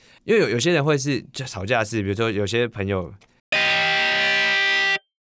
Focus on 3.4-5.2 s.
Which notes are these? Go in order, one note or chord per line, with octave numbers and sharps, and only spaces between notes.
G4 D#5